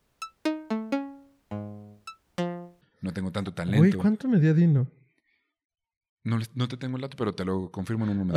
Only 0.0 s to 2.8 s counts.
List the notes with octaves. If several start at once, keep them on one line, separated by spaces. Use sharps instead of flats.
E6
D#4
A3
C#4
G#2
E6
F3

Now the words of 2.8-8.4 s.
no tengo tanto Güey, talento. ¿cuánto medía Dino? No, no te tengo el dato, pero te lo confirmo en un momento.